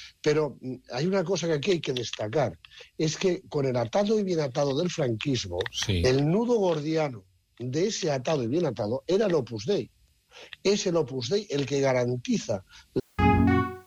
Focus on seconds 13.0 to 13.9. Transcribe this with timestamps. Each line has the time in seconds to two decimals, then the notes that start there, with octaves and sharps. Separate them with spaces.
13.19 F#2 A#2 G#4
13.33 F#2 A#2
13.47 F#4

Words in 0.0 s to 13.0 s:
Pero mm, hay una cosa que aquí hay que destacar, es que con el atado y bien atado del franquismo, Sí. el nudo gordiano de ese atado y bien atado era el Opus Dei. Es el Opus Dei el que garantiza